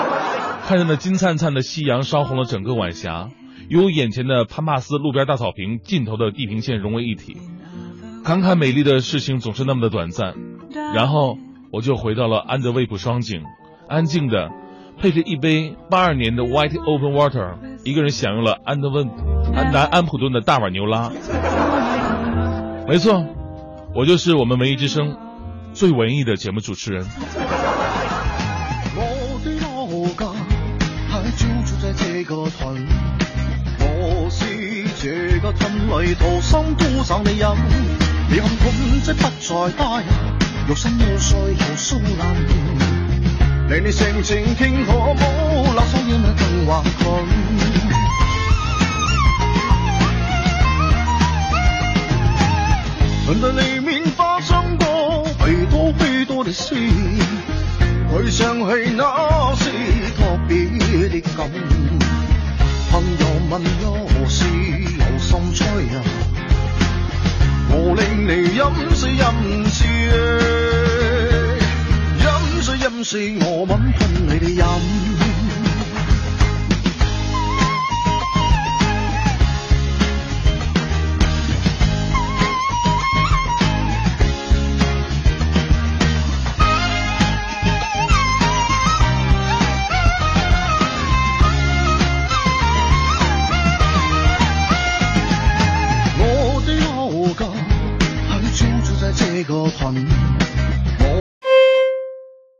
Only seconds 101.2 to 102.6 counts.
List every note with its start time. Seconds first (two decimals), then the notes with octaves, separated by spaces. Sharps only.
101.44 C5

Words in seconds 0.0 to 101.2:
看着那金灿灿的夕阳烧红了整个晚霞，与眼前的潘帕斯路边大草坪尽头的地平线融为一体，感慨美丽的事情总是那么的短暂，然后我就回到了安德卫普双井，安静的。配着一杯八二年的 White Open Water，一个人享用了安德温 安南安普顿的大碗牛拉。没错，我就是我们文艺之声最文艺的节目主持人。我的老家还就住在这个屯，这个屯里土生土长的人，离乡本即不再大人，有生有衰有疏懒。你你性情听可冇，留守要么更惶恐。轮在里面发生过许多许多的事，回想起那是特别的感。朋友问有事有心催啊，我令你饮水饮水。任是我吻喷你哋饮。这个屯。